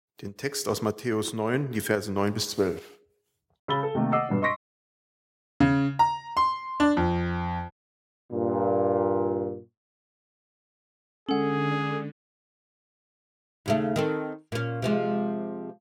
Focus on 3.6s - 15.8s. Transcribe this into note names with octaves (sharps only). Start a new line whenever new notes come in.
C#3 B5 E6 A6 G7
A4
C3 D#3 A3 A#3
D#5 F#5 D6 E6 C7
G2 B2 D4
D#5 C6 C#6 A#6 B6 D7
C#3
A#5
C6
D4
F2
G2 A#2
D3 G#3 C#4 G#4 A4 F#5
D#2 C#3 A3
D#3 C4 A4
A#2 C#4
C3 F3 G#3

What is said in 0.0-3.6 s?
den Text aus Matthäus 9, die Verse 9 bis 12.